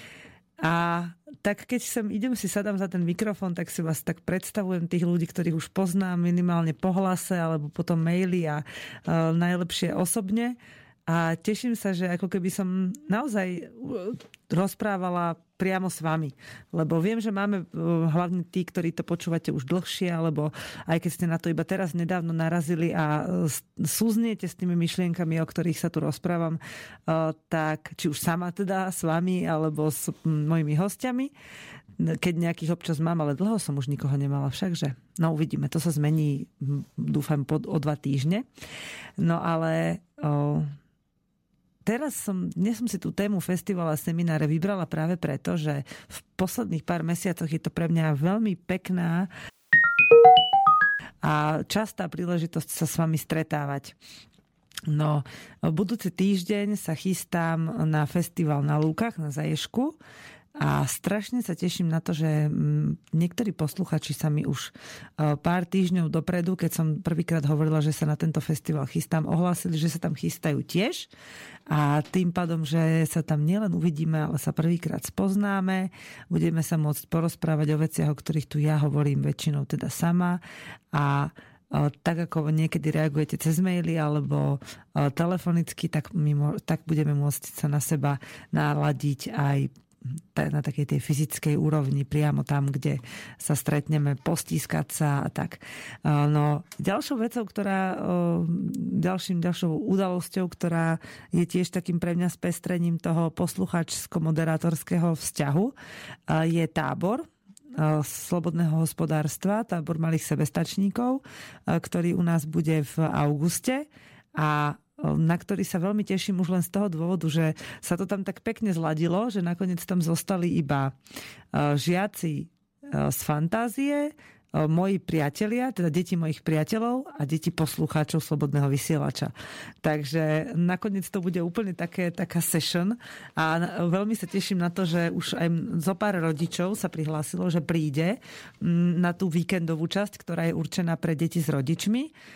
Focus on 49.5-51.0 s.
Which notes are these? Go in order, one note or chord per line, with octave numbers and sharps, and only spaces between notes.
A#6
F6
D#7
A#4
F#5
F#7
G5
D#6
G#6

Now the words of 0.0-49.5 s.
A tak keď sem idem si sadám za ten mikrofón, tak si vás tak predstavujem tých ľudí, ktorých už poznám minimálne po hlase alebo potom maily a uh, najlepšie osobne. A teším sa, že ako keby som naozaj rozprávala priamo s vami. Lebo viem, že máme e, hlavne tí, ktorí to počúvate už dlhšie, alebo aj keď ste na to iba teraz nedávno narazili a e, súzniete s tými myšlienkami, o ktorých sa tu rozprávam, e, tak či už sama teda s vami, alebo s mojimi hostiami, keď nejakých občas mám, ale dlho som už nikoho nemala všakže. No uvidíme, to sa zmení, dúfam, o dva týždne. No ale o, teraz som, dnes som si tú tému festivala a semináre vybrala práve preto, že v posledných pár mesiacoch je to pre mňa veľmi pekná